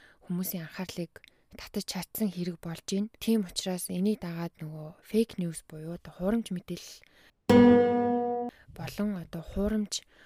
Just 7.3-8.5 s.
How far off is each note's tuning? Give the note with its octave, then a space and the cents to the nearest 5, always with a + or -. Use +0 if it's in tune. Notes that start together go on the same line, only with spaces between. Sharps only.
B3 -40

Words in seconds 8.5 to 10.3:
болон одоо хуурамч